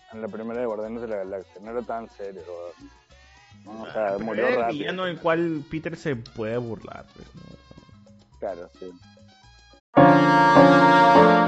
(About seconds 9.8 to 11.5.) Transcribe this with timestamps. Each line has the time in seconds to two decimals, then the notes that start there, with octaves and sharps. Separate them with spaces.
9.96 D3 F3 A#3 C#4 F4 C#5
10.55 D3 F3 C#4 F4 C#5
11.15 F3 A3 D4 A4 C#5